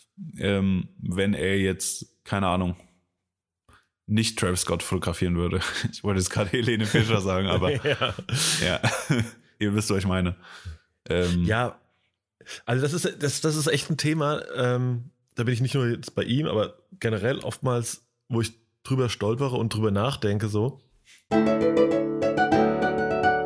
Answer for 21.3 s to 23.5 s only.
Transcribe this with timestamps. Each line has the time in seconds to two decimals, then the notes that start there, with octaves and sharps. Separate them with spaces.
21.31 D3 A3 E4 E5 G5
21.46 C#5 E5
21.61 B4 D5
21.77 B4 D5
21.91 C#5 E5
22.22 C#5 E5
22.37 D5 F#5
22.52 D2 D3 F#3 B3 E4 E5 G5
22.82 D5 F#5
22.98 F#5
23.11 E5
23.23 D5 F#5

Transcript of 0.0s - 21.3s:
ähm, wenn er jetzt, keine Ahnung, nicht Travis Scott fotografieren würde. Ich wollte jetzt gerade Helene Fischer sagen, aber ja. ja, ihr wisst, was ich meine. Ähm, Ja, also das ist, das, das ist echt ein Thema. Ähm, da bin ich nicht nur jetzt bei ihm, aber generell oftmals, wo ich drüber stolpere und drüber nachdenke, so.